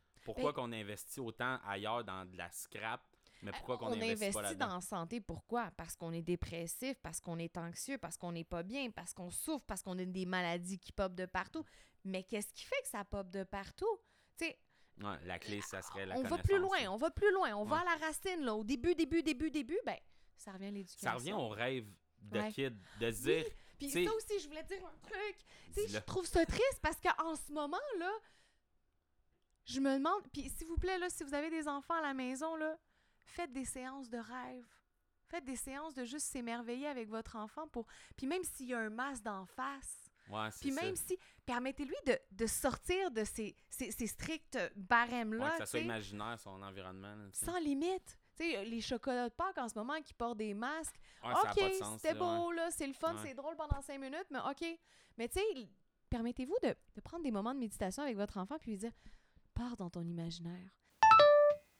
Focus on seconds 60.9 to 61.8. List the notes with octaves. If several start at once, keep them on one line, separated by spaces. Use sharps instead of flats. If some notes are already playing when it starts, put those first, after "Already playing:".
A5
E6
D5